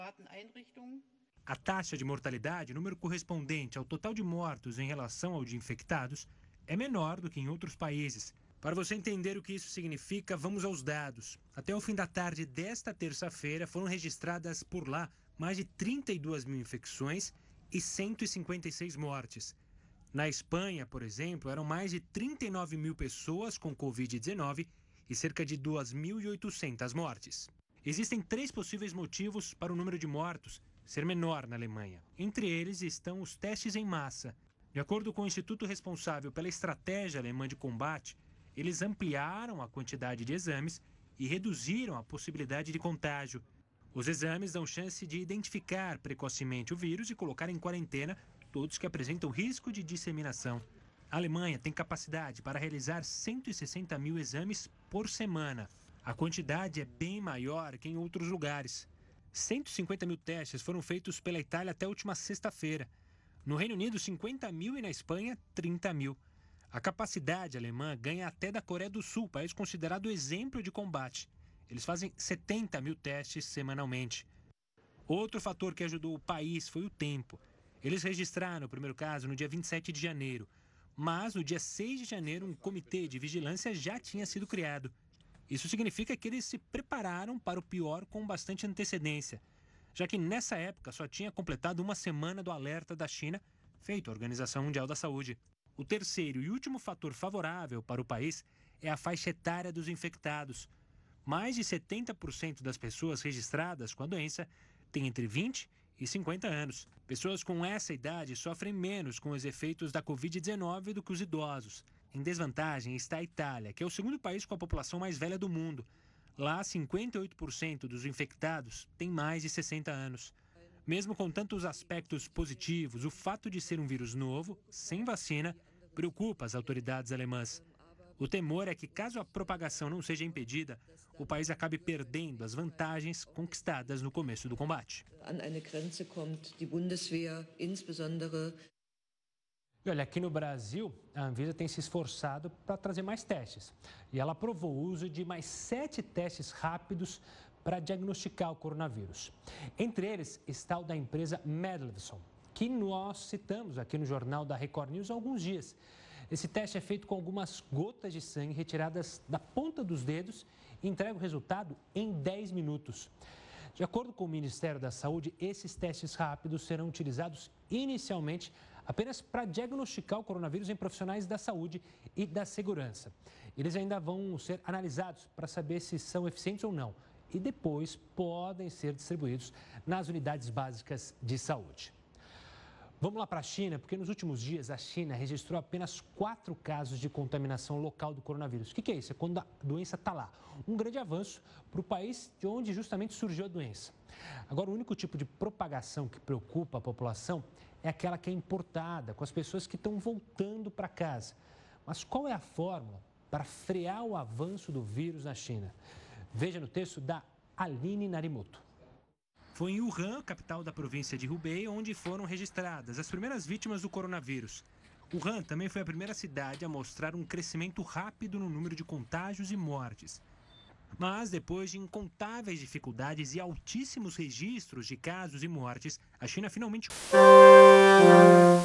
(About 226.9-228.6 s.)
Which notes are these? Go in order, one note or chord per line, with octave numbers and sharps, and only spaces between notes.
G3 C5
F3